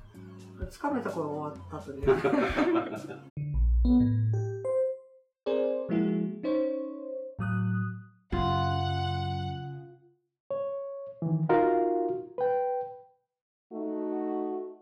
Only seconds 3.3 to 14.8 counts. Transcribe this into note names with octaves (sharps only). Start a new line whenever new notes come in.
D3
A#1
B3
A2
G4
C5
C4 G#4 A#4 C5 D5
F3 G#3 A#3 E4 F#4 G#4
C#4 D#4 C5 C#5
A2 F#3 D#6 F#6
F#2 C#3 F4 F#5
C#5
D#3 E3
D#4 F4 F#4 A#4 F5
B4 G5
A3 D#4 F#4